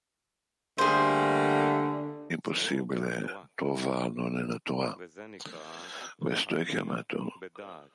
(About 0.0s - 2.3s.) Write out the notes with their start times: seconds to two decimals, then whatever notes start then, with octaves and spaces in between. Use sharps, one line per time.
0.78 D3 G3 A3 A#3 G#4 C5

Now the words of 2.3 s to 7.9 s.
impossibile trovarlo nella Torah. Questo è chiamato